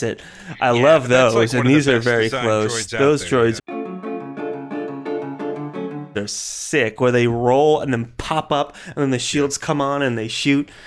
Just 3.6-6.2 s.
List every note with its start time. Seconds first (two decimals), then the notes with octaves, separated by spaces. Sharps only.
3.68 A3 C#4 F4
3.85 F#3
4.03 A3 C#4 F4
4.20 C#3
4.37 G#3 D4 F4 A4
4.53 C#3
4.71 G#3 D4 F4 A4
4.88 C#3
5.05 G#3 D4 F4 A4
5.22 C#3
5.39 G#3 D4 F4 A4
5.56 D3
5.74 F#3 A3 C#4
5.91 D3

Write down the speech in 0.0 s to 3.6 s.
it. I Yeah, love that's, like, those, and of the these are very close. droids Those there, droids